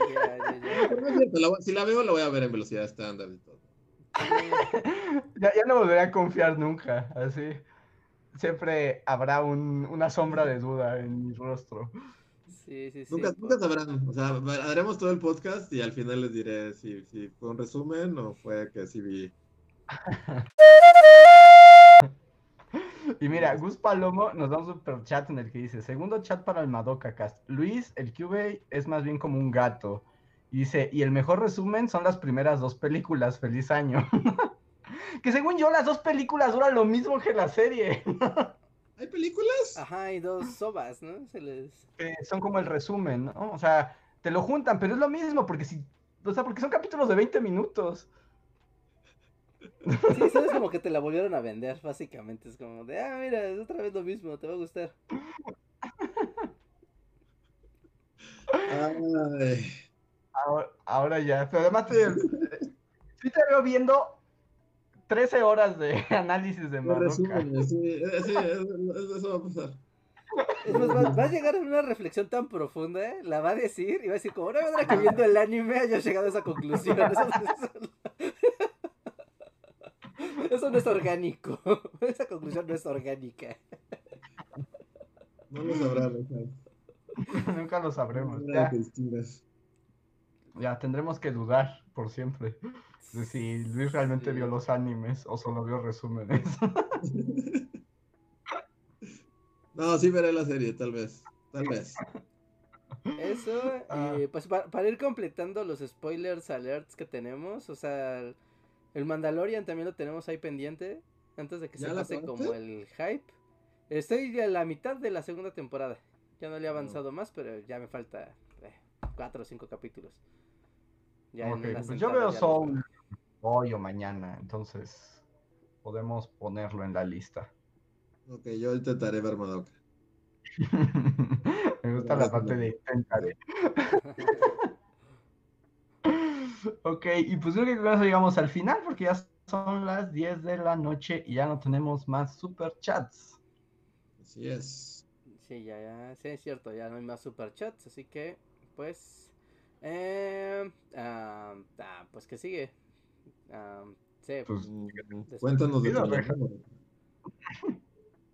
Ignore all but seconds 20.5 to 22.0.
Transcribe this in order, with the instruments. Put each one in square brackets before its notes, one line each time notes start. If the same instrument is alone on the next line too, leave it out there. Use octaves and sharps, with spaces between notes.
[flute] D#5
F5
F5
D#5
F5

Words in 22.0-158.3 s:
Y mira, Gus Palomo nos da un super chat en el que dice, segundo chat para el Madoka Cast. Luis, el QB es más bien como un gato. Y dice, y el mejor resumen son las primeras dos películas, feliz año. que según yo las dos películas duran lo mismo que la serie. ¿Hay películas? Ajá, y dos sobas, ¿no? Se les... que son como el resumen, ¿no? O sea, te lo juntan, pero es lo mismo, porque si, o sea, porque son capítulos de 20 minutos. Sí, sabes como que te la volvieron a vender, básicamente. Es como de, ah, mira, es otra vez lo mismo, te va a gustar. Ay, Ahora, ahora ya, pero además te, sí te veo viendo 13 horas de análisis de Madoka. sí, eh, sí, eso va a pasar. Es más, va, va a llegar a una reflexión tan profunda, ¿eh? la va a decir y va a decir, como, me manera que viendo el anime haya llegado a esa conclusión. Eso, eso- eso no es orgánico. Esa conclusión no es orgánica. No lo sea, Nunca lo sabremos. no Ya, que distingas. ya tendremos que dudar por siempre de si Luis realmente Sí. vio los animes o solo vio resúmenes. No, sí veré la serie, tal vez. Tal vez. Eso, Ah. y pues pa- para ir completando los spoilers alerts que tenemos, o sea, el- Mandalorian también lo tenemos ahí pendiente, antes de que ¿Ya se pase como el hype. Estoy a la mitad de la segunda temporada, ya no le he avanzado más, pero ya me falta eh, cuatro o cinco capítulos. Ya en Ok, una pues yo veo los Soul hoy o mañana, entonces podemos ponerlo en la lista. Ok, yo intentaré ver Madoka. Me gusta la parte de intentaré. Ok, y pues creo que con eso llegamos al final porque ya son las 10 de la noche y ya no tenemos más super chats. Así es. Sí, ya, ya, sí, es cierto, ya no hay más superchats, así que, pues, eh, ah, ah, pues que sigue. Ah, sí, Pues, Cuéntanos de tu amor.